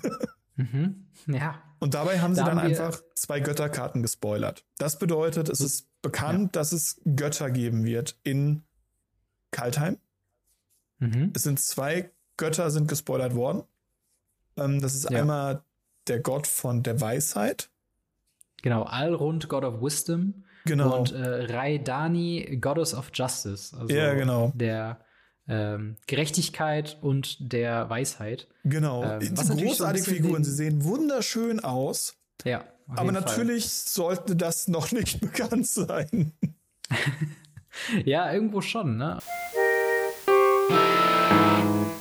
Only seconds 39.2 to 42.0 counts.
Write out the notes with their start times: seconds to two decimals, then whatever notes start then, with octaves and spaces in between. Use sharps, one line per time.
39.25 F5
39.53 G4 A#4 D#5
40.28 G4 C5 C#6
40.70 F3 D#4 E4 A4 E6
41.31 G#2 E3